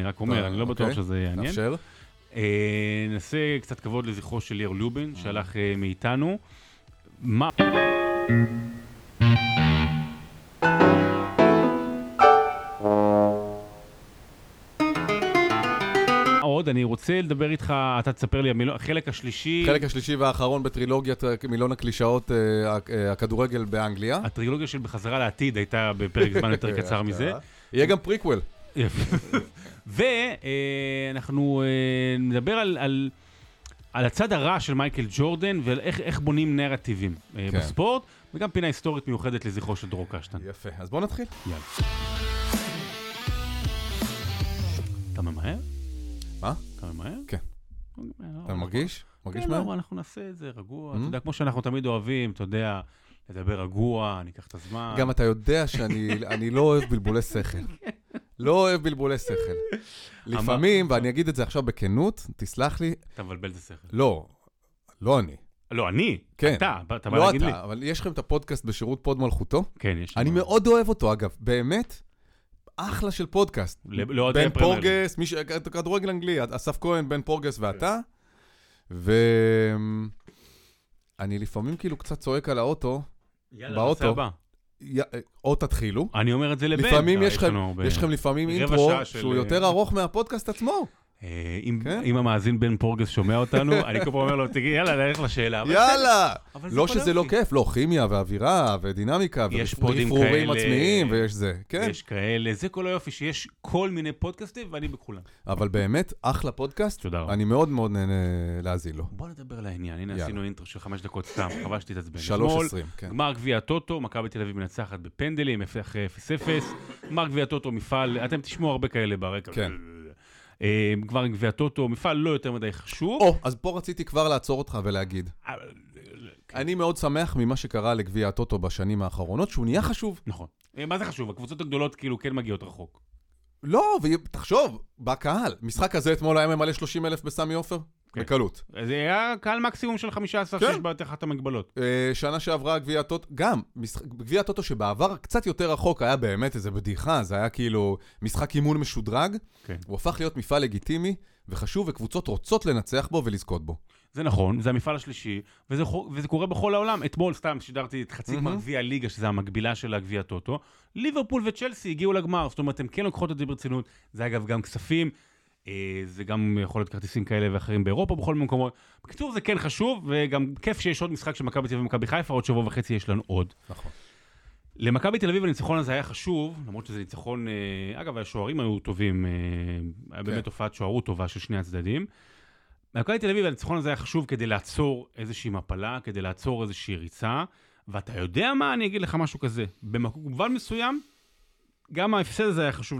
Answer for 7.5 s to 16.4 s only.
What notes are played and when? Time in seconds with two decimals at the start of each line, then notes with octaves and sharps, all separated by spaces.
7.59 G3 D4 G4 D5
7.73 F4 G#4 B4 C#5 D#5
8.29 A#2
9.21 A#2
9.36 G5
9.57 D#2
10.62 E3 A5 F#6
10.80 G2 E3 F#3
11.39 E3 A3 E4 F#4
11.63 B3
12.19 A4 D5 F#5 G5 D6 E6
12.82 G#2
14.80 D#4
14.95 E2
15.09 G#3
15.22 F#4
15.35 F4
15.50 A2
15.63 B3
15.80 G3
15.95 G4
16.08 B3
16.26 C4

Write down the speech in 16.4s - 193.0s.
עוד? אני רוצה לדבר איתך, אתה תספר לי, המילון- החלק השלישי, חלק השלישי והאחרון בטרילוגיית מילון הקלישאות הק- הכדורגל באנגליה. הטרילוגיה של בחזרה לעתיד הייתה בפרק זמן יותר קצר מזה. יהיה גם פריקוול. ואנחנו אה, נדבר על, על, על הצד הרע של מייקל ג'ורדן ועל איך, איך בונים נרטיבים אה, כן. בספורט, וגם פינה היסטורית מיוחדת לזכרו של דרור קשטן. יפה, אז בוא נתחיל. יאללה. אתה ממהר? מה? אתה ממהר? כן. אה, לא, אתה מרגיש? מרגיש כן, מהר? לא, אנחנו נעשה את זה רגוע. אתה יודע, כמו שאנחנו תמיד אוהבים, אתה יודע, לדבר רגוע, ניקח את הזמן. גם אתה יודע שאני אני לא אוהב בלבולי שכל. לא אוהב בלבולי שכל. לפעמים, ואני אגיד את זה עכשיו בכנות, תסלח לי, אתה מבלבל את השכל. לא, לא אני. לא, אני. כן. אתה, אתה בא לא להגיד לי. אתה, אבל יש לכם את הפודקאסט בשירות פוד מלכותו? כן, יש. אני לנו- מאוד אוהב אותו, אגב, באמת, אחלה של פודקאסט. ל- לאוהדי בן. פורגס, מי ש- כדורגל אנגלי, אסף כהן, בן פורגס ואתה. ו... אני לפעמים כאילו קצת צועק על האוטו, יאללה, באוטו. הבא. י- או תתחילו. אני אומר את זה לבן. לפעמים אה, יש לכם, יש לפעמים אינטרו שהוא יותר ארוך מהפודקאסט עצמו. אה, אם כן. אם המאזין בן פורגס שומע אותנו, אני כל פעם אומר לו, תגיד, יאללה, נלך לשאלה. יאללה! לא שזה לא. כיף, לא, כימיה ואווירה ודינמיקה כאלה. עצמיים ויש זה, כן. יש כאלה, זה כל היופי, שיש כל מיני פודקאסטים ואני בכולם. אבל באמת, אחלה פודקאסט. תודה רבה. אני מאוד מאוד נהנה להאזין לו. בוא נדבר לעניין, הנה. עשינו אינטרו של חמש דקות סתם, חבל שתתעצבן. שלוש עשרים, כן. גמר גביע הטוטו, מכבי תל אביב מנצחת בפנדלים, אחרי 0-0. גמר גביע הטוטו, מפעל, אתם תשמעו הרבה כאלה ברקע. כן. אה, גמר גביע הטוטו, מפעל לא יותר מדי חשוב. או, אז פה רציתי כבר לעצור אותך ולהגיד. אה, אני מאוד שמח ממה שקרה לגביע הטוטו בשנים האחרונות, שהוא נהיה חשוב. נכון. אה, מה זה חשוב? הקבוצות הגדולות כאילו כן מגיעות רחוק. לא, ותחשוב, בקהל, משחק כזה אתמול היה ממלא 30 אלף בסמי עופר? כן. בקלות. זה היה קהל מקסימום של 15 כן. שיש בה תחת המגבלות. אה, שנה שעברה גביע הטוטו, גם, משחק- גביע הטוטו שבעבר קצת יותר רחוק היה באמת איזה בדיחה, זה היה כאילו משחק אימון משודרג, כן. הוא הפך להיות מפעל לגיטימי וחשוב, וקבוצות רוצות לנצח בו ולזכות בו. זה נכון, זה המפעל השלישי, וזה, וזה קורה בכל העולם. אתמול סתם שידרתי את חצי גמר. גביע הליגה, שזה המקבילה של הגביע הטוטו. ליברפול וצ'לסי הגיעו לגמר, זאת אומרת, הן כן לוקחות את זה ברצינות. זה אגב גם כספים, זה גם יכול להיות כרטיסים כאלה ואחרים באירופה, בכל מיני מקומות. בקיצור, זה כן חשוב, וגם כיף שיש עוד משחק של מכבי תל אביב ומכבי חיפה, עוד שבוע וחצי יש לנו עוד. נכון. למכבי תל אביב הניצחון הזה היה חשוב, למרות שזה ניצחון, אה, אגב, השוערים היו טובים, אה, היה באמת הופעת שוערות טובה של שני הצדדים. למכבי תל אביב הניצחון הזה היה חשוב כדי לעצור איזושהי מפלה, כדי לעצור איזושהי ריצה, ואתה יודע מה, אני אגיד לך משהו כזה, במובן מסוים, גם ההפסד הזה היה חשוב